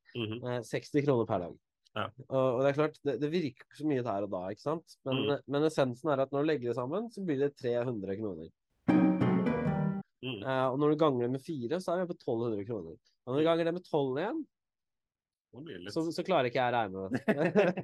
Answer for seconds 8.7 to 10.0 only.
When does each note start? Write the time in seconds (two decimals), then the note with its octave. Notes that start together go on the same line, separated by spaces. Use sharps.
8.88 F#3 C4 D#4 C#5 G5
9.20 B2 F#3 G#3 A3 C4
9.46 D#2 A#3 B4 D5
9.65 D#3 G3